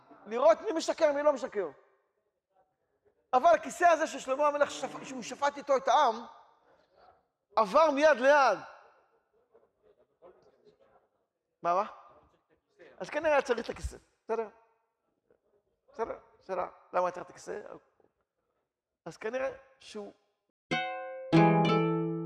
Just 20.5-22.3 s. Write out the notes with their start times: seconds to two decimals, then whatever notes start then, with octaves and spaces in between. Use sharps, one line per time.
20.71 C5 F#5
21.33 E3 G3 G#3
21.65 A4 D5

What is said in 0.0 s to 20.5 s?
לראות מי משקר, מי לא משקר. אבל הכיסא הזה של שלמה המלך, שהוא שפט איתו את העם, עבר מיד ליד. מה, מה? אז כנראה צריך את הכיסא, בסדר? בסדר, שאלה, למה היה צריך את הכיסא? אז כנראה שהוא